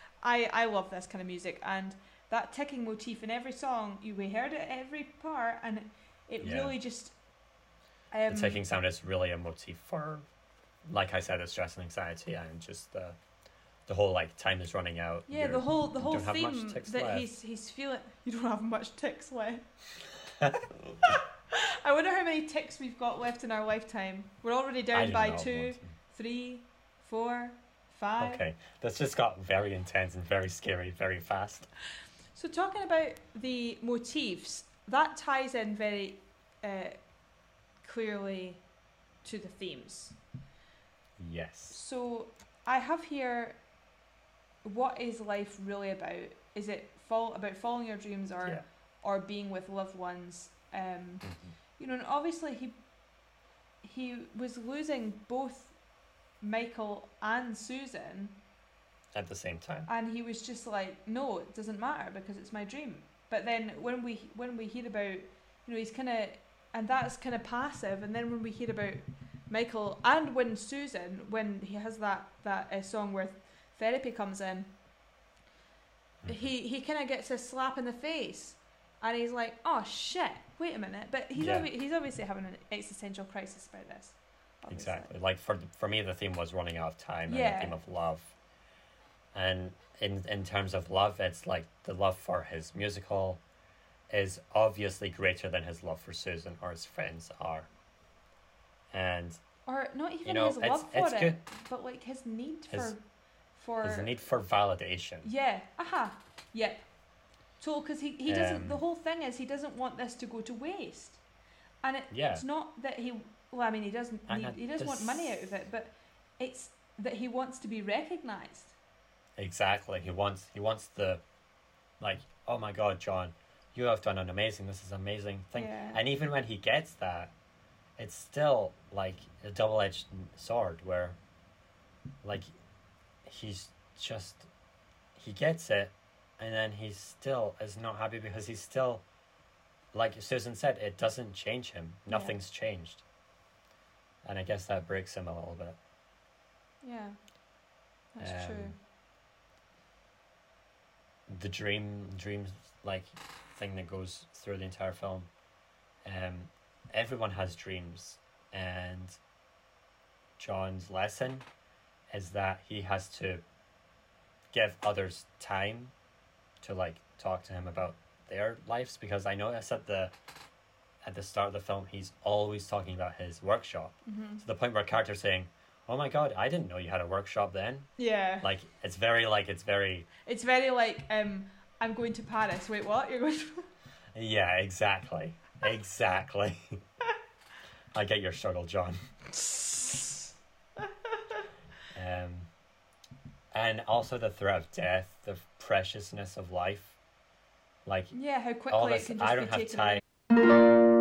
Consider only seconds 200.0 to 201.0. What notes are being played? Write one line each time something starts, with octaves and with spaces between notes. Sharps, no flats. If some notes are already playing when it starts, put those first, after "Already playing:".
A#3
A#4
F4
D5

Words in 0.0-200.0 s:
I I love this kind of music, and that ticking motif in every song. You we heard it every part, and it, it Yeah. really just. Um, the ticking sound is really a motif for, like I said, the stress and anxiety, and just the, the whole like time is running out. Yeah, the whole the whole theme that left. he's he's feeling. You don't have much ticks left. I wonder how many ticks we've got left in our lifetime. We're already down by know, two, three, four, five. Okay, that's just got very intense and very scary very fast. So talking about the motifs, that ties in very uh, clearly to the themes. Yes. So I have here. What is life really about? Is it fall about following your dreams or Yeah. or being with loved ones? Um, Mhm. you know, and obviously he he was losing both Michael and Susan, At the same time. and he was just like, no, it doesn't matter because it's my dream. But then when we when we hear about, you know, he's kind of, and that's kind of passive. And then when we hear about Michael and when Susan, when he has that that uh, song where therapy comes in, Mhm. he he kind of gets a slap in the face, and he's like, "Oh shit, wait a minute!" But he's Yeah. obvi- he's obviously having an existential crisis about this. obviously. Exactly. Like for for me, the theme was running out of time and the theme of love. And in in terms of love, it's like the love for his musical is obviously greater than his love for Susan or his friends are. And Or not even You know, his love for it, good. but like his need His- for for his need for validation. yeah, aha, yep. So because he he doesn't. Um, the whole thing is he doesn't want this to go to waste, and it, Yeah. it's not that he. Well, I mean, he doesn't. Need, he doesn't want money out of it, but it's that he wants to be recognized. Exactly. He wants he wants the like, oh my god, John, you have done an amazing this is an amazing thing. Yeah. And even when he gets that, it's still like a double edged sword where like he's just he gets it and then he still is not happy because he's still like Susan said, it doesn't change him. Yeah. Nothing's changed. And I guess that breaks him a little bit. Yeah, that's Um, true. the dream dream like thing that goes through the entire film um everyone has dreams and john's lesson is that he has to give others time to like talk to him about their lives because i noticed at the at the start of the film he's always talking about his workshop hmm to the point where a character's saying oh my god i didn't know you had a workshop then Yeah, like it's very like it's very it's very like um, I'm going to Paris. Wait, what? You're going? To... Yeah, exactly. Exactly. I get your struggle, John. Um, and also the threat of death, the preciousness of life. Like, Yeah, how quickly All it this- can I don't be have taken time.